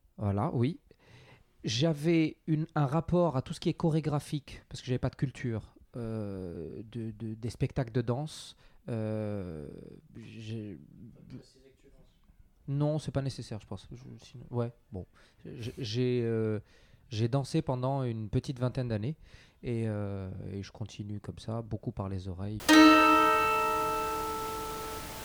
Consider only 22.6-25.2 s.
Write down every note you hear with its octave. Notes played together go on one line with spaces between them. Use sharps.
D#4 A4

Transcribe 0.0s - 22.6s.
Voilà, oui. J'avais un rapport à tout ce qui est chorégraphique, parce que j'avais pas de culture, euh, de, de- des spectacles de danse. euh, j'ai- non, c'est pas nécessaire, je pense. Je- sinon- ouais, bon. J'ai euh, j'ai dansé pendant une petite vingtaine d'années et, euh, et je continue comme ça, beaucoup par les oreilles.